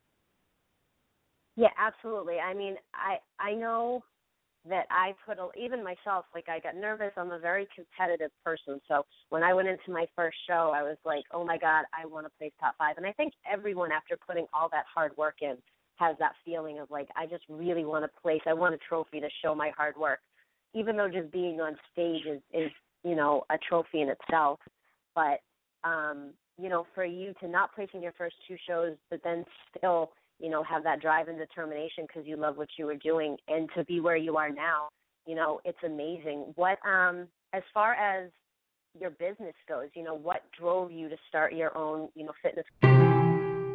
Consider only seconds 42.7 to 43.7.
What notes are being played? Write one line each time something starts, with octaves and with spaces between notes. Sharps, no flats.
C3 G4
E3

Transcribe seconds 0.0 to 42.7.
Yeah, absolutely. I mean, I I know that I put a, even myself like I got nervous. I'm a very competitive person, so when I went into my first show, I was like, "Oh my god, I want to place top 5." And I think everyone after putting all that hard work in has that feeling of like I just really want to place. I want a trophy to show my hard work. Even though just being on stage is is, you know, a trophy in itself, but um, you know, for you to not place in your first two shows but then still you know have that drive and determination because you love what you were doing and to be where you are now you know it's amazing. What um as far as your business goes you know what drove you to start your own you know fitness